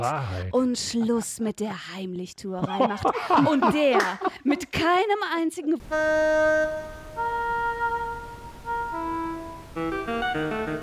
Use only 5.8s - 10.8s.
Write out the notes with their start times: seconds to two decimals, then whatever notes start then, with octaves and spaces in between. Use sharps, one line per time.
5.91 D#4
7.18 A#4
8.67 A#4
8.93 E4
9.76 E3
9.92 G4
10.08 A#3
10.22 F#5
10.34 D#3
10.51 A3
10.67 D#3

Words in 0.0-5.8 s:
Wahrheit. Und Schluss mit der Heimlichtuerei macht. Und der mit keinem einzigen